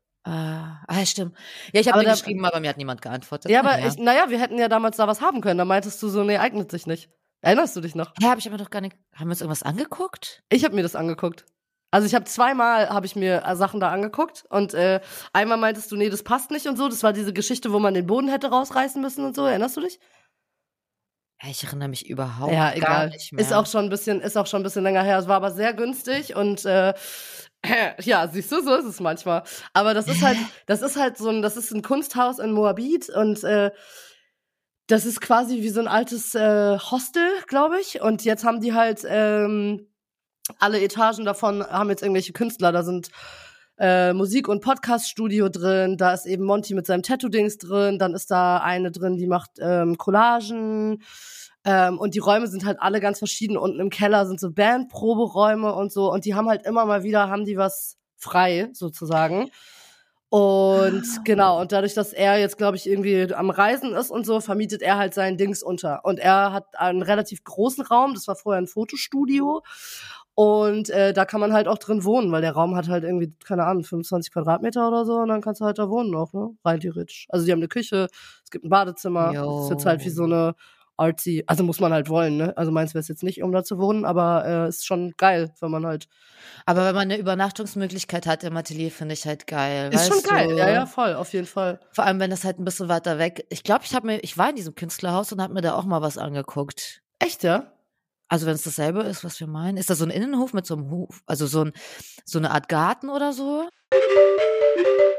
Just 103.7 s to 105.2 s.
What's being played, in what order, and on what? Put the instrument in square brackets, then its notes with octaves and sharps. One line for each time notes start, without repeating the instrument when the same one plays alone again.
[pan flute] G4 [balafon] C5
[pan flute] A4
G4
[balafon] D5
[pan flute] A4 [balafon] D#5
[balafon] D5
[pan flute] F4
[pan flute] G4 [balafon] C5
[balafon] D5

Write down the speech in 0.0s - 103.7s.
Ah, ah, ja, stimmt. Ja, ich habe dir geschrieben, aber mir hat niemand geantwortet. Ja, aber Naja. ich, naja, wir hätten ja damals da was haben können. Da meintest du so, nee, eignet sich nicht. Erinnerst du dich noch? Hä, habe ich aber doch gar nicht. Haben wir uns irgendwas angeguckt? Ich habe mir das angeguckt. Also ich habe zweimal habe ich mir äh, Sachen da angeguckt und äh, einmal meintest du, nee, das passt nicht und so. Das war diese Geschichte, wo man den Boden hätte rausreißen müssen und so. Erinnerst du dich? Ich erinnere mich überhaupt ja, gar egal. nicht mehr. Ist auch schon ein bisschen, ist auch schon ein bisschen länger her. Es war aber sehr günstig und äh, ja, siehst du, so ist es manchmal. Aber das ist halt, das ist halt so ein, das ist ein Kunsthaus in Moabit und äh, das ist quasi wie so ein altes äh, Hostel, glaube ich. Und jetzt haben die halt ähm, alle Etagen davon haben jetzt irgendwelche Künstler. Da sind äh, Musik- und Podcast-Studio drin. Da ist eben Monty mit seinem Tattoo-Dings drin. Dann ist da eine drin, die macht ähm, Collagen. Ähm, und die Räume sind halt alle ganz verschieden. Unten im Keller sind so Bandproberäume und so. Und die haben halt immer mal wieder, haben die was frei, sozusagen. Und genau, und dadurch, dass er jetzt, glaube ich, irgendwie am Reisen ist und so, vermietet er halt seinen Dings unter. Und er hat einen relativ großen Raum, das war vorher ein Fotostudio. Und äh, da kann man halt auch drin wohnen, weil der Raum hat halt irgendwie, keine Ahnung, 25 Quadratmeter oder so und dann kannst du halt da wohnen auch, ne? Rein theoretisch. Also die haben eine Küche, es gibt ein Badezimmer. Es ist jetzt halt wie so eine artsy. Also muss man halt wollen, ne? Also meins wäre es jetzt nicht, um da zu wohnen, aber äh, ist schon geil, wenn man halt. Aber wenn man eine Übernachtungsmöglichkeit hat im Atelier, finde ich halt geil. Ist schon geil, du? ja, ja, voll, auf jeden Fall. Vor allem, wenn das halt ein bisschen weiter weg. Ich glaube, ich habe mir, ich war in diesem Künstlerhaus und habe mir da auch mal was angeguckt. Echt, ja? Also wenn es dasselbe ist, was wir meinen, ist da so ein Innenhof mit so einem Hof, also so ein so eine Art Garten oder so?